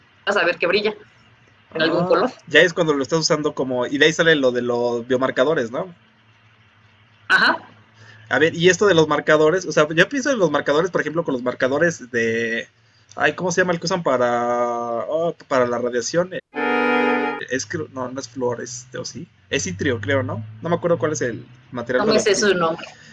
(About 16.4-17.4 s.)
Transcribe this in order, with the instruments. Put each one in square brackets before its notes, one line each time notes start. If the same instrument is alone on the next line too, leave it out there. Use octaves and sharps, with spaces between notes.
[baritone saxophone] D3 [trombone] B3 [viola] G#4 A#4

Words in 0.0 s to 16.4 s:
vas a ver que brilla en algún ah, color. Ya es cuando lo estás usando como, y de ahí sale lo de los biomarcadores, ¿no? Ajá. A ver, y esto de los marcadores, o sea, yo pienso en los marcadores, por ejemplo, con los marcadores de... Ay, ¿cómo se llama el que usan para, oh, para la radiación?